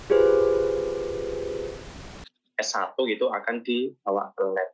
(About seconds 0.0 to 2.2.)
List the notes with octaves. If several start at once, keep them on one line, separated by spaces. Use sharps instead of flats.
F4 G4 G#4 B4 C5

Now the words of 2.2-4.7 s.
S1 gitu akan dibawa ke lab